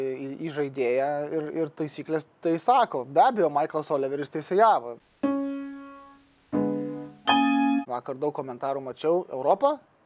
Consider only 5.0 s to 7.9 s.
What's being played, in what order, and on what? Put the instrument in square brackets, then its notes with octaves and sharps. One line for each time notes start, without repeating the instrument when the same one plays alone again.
[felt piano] C#4
D3 G#3 B3
[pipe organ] A#3 C#4 [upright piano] G#5 G7 [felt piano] D#6 A6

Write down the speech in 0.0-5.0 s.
į, žaidėją ir, ir taisyklės tai sako. Be abejo, Michaelas Oliveris teisėjavo.